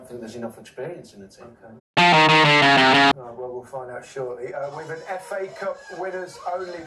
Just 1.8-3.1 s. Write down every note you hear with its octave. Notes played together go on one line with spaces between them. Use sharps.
F3
D#3
D#3
D3
C#3
C3
C#3